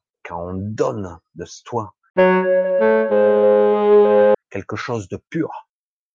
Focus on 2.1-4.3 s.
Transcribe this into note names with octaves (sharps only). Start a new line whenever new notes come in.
F#3 C#5
C#5
A3
G#3 C5
C5
G#4
C5